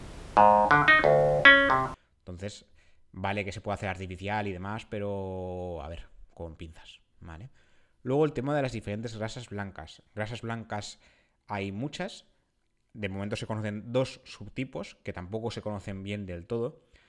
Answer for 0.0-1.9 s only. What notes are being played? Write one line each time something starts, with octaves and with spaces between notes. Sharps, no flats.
G#2
D3
D#4
D2
C#4
C3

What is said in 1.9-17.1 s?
Entonces, vale que se pueda hacer artificial y demás, pero a ver, con pinzas, ¿vale? Luego el tema de las diferentes grasas blancas. Grasas blancas hay muchas. De momento se conocen dos subtipos que tampoco se conocen bien del todo.